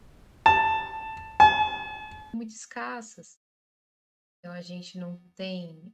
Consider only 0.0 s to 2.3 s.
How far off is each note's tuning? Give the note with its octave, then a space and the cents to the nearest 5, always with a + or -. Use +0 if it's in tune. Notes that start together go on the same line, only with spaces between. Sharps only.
A5 +5
A5 -45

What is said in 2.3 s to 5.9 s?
muito escassas. Então, a gente não tem